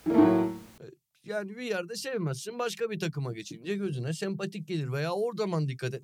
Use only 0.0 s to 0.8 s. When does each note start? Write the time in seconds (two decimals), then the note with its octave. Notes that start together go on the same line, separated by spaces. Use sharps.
0.06 E3
0.10 A#3
0.14 A3
0.18 A2
0.22 F#3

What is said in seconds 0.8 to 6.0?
Yani bir yerde sevmezsin başka bir takıma geçince gözüne sempatik gelir veya oradan dikkat et.